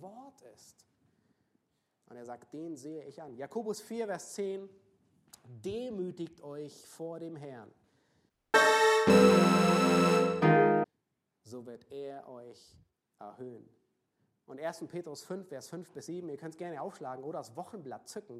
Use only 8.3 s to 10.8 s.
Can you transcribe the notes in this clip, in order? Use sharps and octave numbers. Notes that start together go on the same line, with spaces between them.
A4 D#5 C#6 G6 A#6
F2 G3 A4 B4 E6
D#3 G#3 D#4 F4 G#4